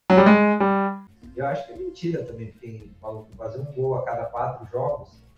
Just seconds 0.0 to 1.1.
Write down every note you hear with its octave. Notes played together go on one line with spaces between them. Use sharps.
F#3
G3
G#3
G3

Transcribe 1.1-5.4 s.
Eu acho que é mentira também, que fazer um gol a cada quatro jogos.